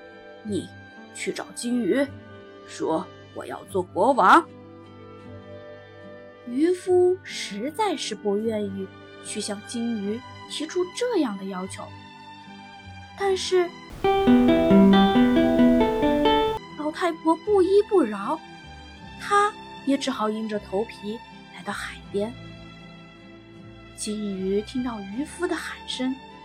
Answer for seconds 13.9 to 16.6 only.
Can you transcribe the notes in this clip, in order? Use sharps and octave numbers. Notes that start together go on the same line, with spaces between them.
G4
B3
E4
G3
G4
B3
E4
B3
A4
D4
A4